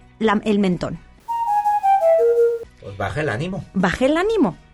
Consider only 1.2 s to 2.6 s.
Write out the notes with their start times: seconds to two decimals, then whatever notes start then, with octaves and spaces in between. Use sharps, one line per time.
1.29 A#5
1.47 G#5
1.65 G#5
1.83 G5
2.01 E5
2.18 A#4
2.36 A#4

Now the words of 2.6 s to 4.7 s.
Pues baja el ánimo. Baja el ánimo.